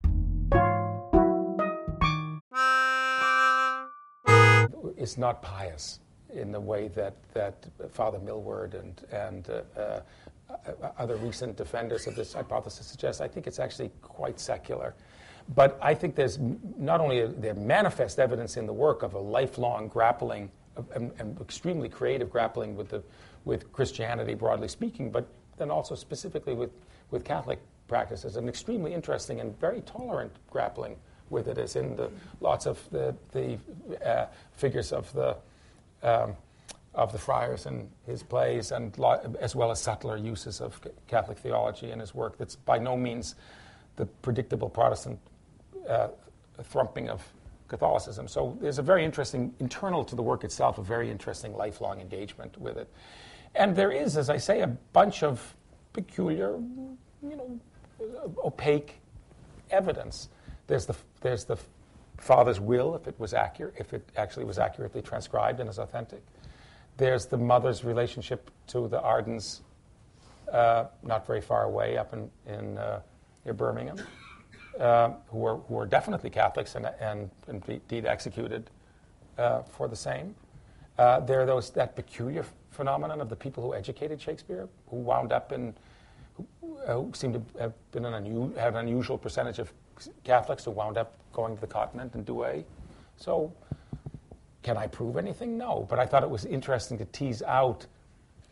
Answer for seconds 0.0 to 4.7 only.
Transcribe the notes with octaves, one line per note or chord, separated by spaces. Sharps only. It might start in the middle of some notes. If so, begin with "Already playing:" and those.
F1 D#2
G#2 E3 F4 C#5
F#3 G3 E4 F#4
D#5
D#3
D#3 C#6 D6
C4
D6 F#6
A2 B3 G#4 A#4 F#6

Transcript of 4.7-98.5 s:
is not pious in the way that, that Father Milward and, and uh, uh, other recent defenders of this hypothesis suggest. I think it's actually quite secular. But I think there's not only a, manifest evidence in the work of a lifelong grappling and, and, extremely creative grappling with the with Christianity broadly speaking, but then also specifically with, with Catholic practices, an extremely interesting and very tolerant grappling with it, as in the lots of the the uh, figures of the um, of the friars in his plays, and lo- as well as subtler uses of Catholic theology in his work. That's by no means the predictable Protestant uh, thrumping of Catholicism. So there's a very interesting, internal to the work itself, a very interesting lifelong engagement with it. And there is, as I say, a bunch of peculiar, you know, opaque evidence. There's the, there's the father's will, if it was accurate, if it actually was accurately transcribed and is authentic. There's the mother's relationship to the Ardens, uh, not very far away, up in, in uh, near Birmingham uh, who, are, who are definitely Catholics and, and indeed executed uh, for the same. Uh, there are those that peculiar phenomenon of the people who educated Shakespeare, who wound up in, who, uh, who seem to have been an, have an unusual percentage of Catholics who wound up going to the continent and Douay. So, can I prove anything? No. But I thought it was interesting to tease out